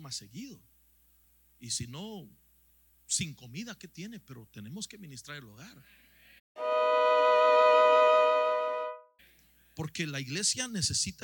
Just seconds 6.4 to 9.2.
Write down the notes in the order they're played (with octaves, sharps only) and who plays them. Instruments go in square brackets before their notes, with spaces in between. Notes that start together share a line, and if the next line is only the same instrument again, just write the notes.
[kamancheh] B4 D#5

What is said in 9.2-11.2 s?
Porque la iglesia necesita